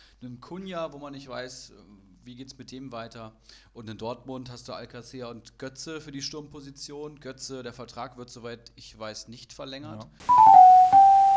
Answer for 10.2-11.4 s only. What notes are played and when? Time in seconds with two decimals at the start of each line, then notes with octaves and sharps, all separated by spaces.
10.29 B5
10.38 A5
10.47 G5
10.54 F#5
10.93 G5